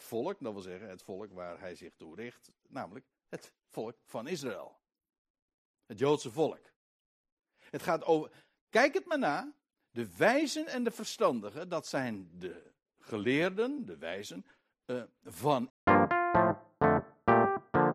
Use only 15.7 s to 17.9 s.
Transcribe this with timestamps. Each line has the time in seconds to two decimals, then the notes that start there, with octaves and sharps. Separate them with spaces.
15.87 G2 F3 A#3 F4
16.11 F4
16.34 A2 F3 A3
16.81 F2 D3 F3 A3
17.28 A#2 A3 G4
17.74 D3 F3 A#3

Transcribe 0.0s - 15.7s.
volk, dat wil zeggen het volk waar hij zich toe richt, namelijk het volk van Israël. Het Joodse volk. Het gaat over, kijk het maar na, de wijzen en de verstandigen, dat zijn de geleerden, de wijzen, uh, van